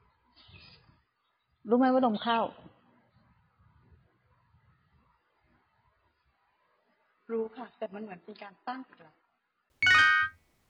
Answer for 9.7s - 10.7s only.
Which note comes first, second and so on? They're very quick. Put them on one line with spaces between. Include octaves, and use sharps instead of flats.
C#7 F#6 A#6 D#6 G6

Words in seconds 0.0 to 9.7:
รู้ไหมว่าลมเข้ารู้ค่ะ แต่มันเหมือนเป็นการตั้งอีกแล้ว